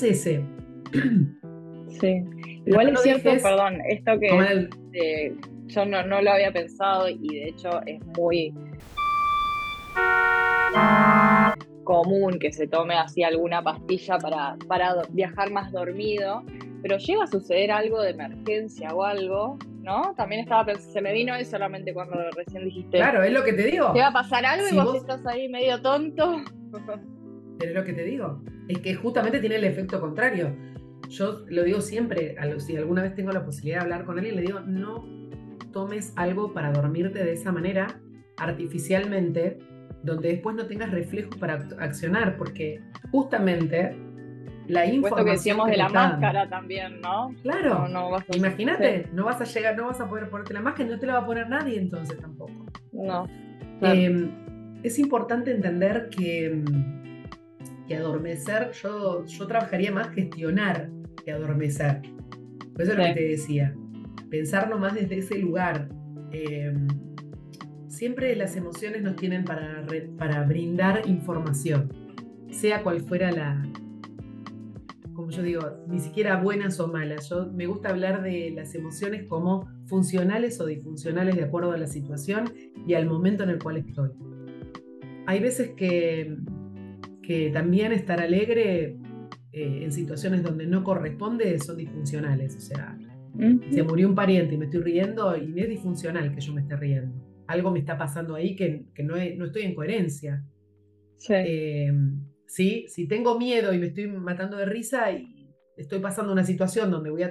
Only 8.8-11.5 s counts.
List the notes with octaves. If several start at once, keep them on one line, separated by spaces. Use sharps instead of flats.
D6
F#4 A#4
D#3 G#3 A3 C6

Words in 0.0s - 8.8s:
ese. Sí. Igual es cierto, perdón, esto que yo no, no lo había pensado y de hecho es muy